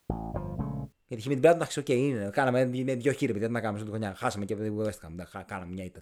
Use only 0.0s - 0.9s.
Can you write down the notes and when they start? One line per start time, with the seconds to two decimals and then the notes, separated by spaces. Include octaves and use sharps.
0.09 A1
0.33 G1 F2 B2 F3
0.58 A#1 C#3 G#3 A3